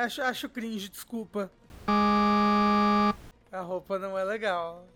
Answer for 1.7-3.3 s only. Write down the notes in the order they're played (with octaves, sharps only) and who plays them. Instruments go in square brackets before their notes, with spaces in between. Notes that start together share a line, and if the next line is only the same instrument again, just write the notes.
[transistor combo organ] G#3 D6